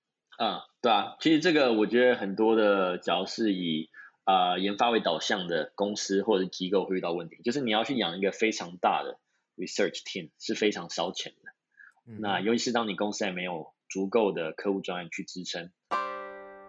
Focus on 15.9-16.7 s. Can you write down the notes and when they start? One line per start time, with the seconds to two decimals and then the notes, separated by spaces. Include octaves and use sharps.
15.91 G3 D4 G4 C5